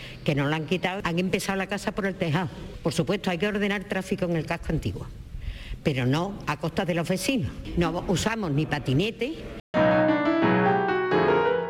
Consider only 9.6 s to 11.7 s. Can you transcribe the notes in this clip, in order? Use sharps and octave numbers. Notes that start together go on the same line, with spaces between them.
C#2 B2 F#3 D#4
D#4
D4
E4
C#2 B2 F#3 G#4
G4
F#4
F2 D3 F3 A3 G#4
A#4
B4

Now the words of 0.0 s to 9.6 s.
que nos lo han quitado. Han empezado la casa por el tejado. Por supuesto, hay que ordenar tráfico en el casco antiguo pero no a costa de los vecinos. No usamos ni patinete